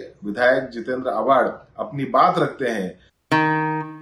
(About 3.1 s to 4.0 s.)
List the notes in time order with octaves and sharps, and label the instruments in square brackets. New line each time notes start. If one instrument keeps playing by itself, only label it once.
[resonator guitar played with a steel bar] D#3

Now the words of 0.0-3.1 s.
विधायक जितेंद्र आवाड़ अपनी बात रखते हैं